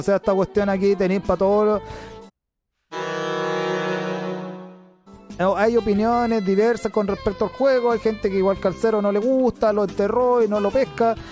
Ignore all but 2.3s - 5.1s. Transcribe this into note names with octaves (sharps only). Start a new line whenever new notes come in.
D#3 E3 F#3 F#4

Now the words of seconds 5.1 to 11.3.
Hay opiniones diversas con respecto al juego. Hay gente que igual Calcero no le gusta, lo enterró y no lo pesca.